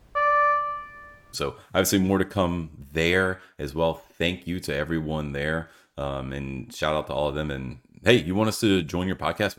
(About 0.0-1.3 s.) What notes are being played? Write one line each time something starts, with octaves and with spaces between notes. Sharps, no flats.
D5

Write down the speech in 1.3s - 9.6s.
So obviously more to come there as well. Thank you to everyone there, um, and shout out to all of them. And hey, you want us to join your podcast?